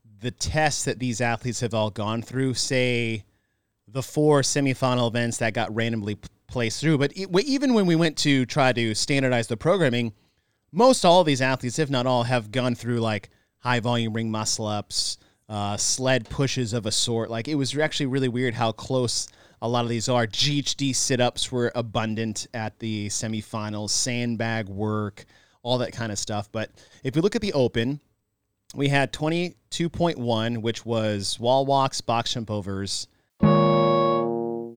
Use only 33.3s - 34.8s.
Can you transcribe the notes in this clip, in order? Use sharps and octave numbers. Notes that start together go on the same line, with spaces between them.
A#2 D#3 G#3 C#5